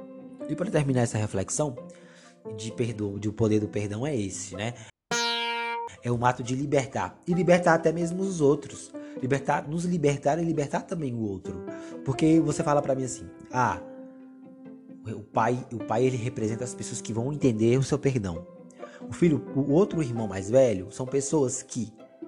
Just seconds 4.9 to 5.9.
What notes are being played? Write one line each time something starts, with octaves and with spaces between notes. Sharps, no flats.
A#3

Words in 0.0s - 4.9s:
E para terminar essa reflexão, de perdão, de o poder do perdão é esse, né?